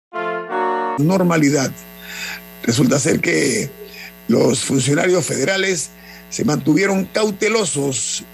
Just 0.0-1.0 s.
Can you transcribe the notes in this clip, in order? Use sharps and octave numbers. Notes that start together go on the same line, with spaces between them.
F3 A3 F4
F#3 A#3 D4 F#4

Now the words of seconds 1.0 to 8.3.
normalidad. Resulta ser que los funcionarios federales se mantuvieron cautelosos